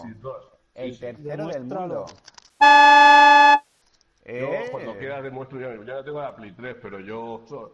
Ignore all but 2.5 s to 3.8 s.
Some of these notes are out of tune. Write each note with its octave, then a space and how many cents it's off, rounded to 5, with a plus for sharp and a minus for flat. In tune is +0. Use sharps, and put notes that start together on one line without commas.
D4 +0 A5 -40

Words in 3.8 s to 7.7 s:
Mundo. Yo Eh, cuando quiera demuestro, yo, yo no tengo la Play 3, pero yo os,